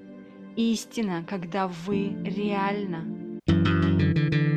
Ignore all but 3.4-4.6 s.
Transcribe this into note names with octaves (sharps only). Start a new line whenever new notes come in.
F#2 E3
F#2
F#2
D3
D3
D3